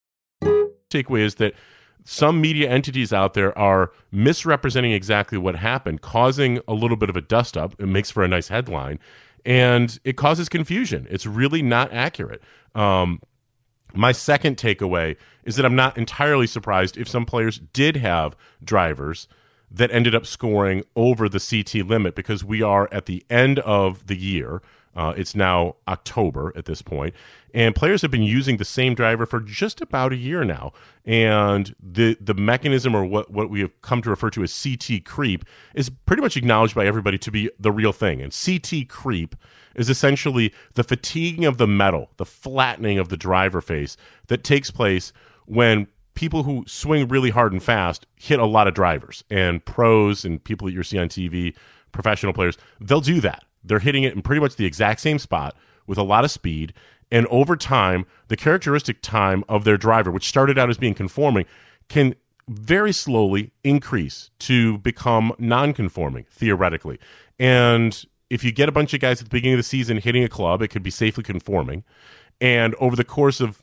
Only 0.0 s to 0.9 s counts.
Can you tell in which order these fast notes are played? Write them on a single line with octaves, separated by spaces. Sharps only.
G4 G#4 B4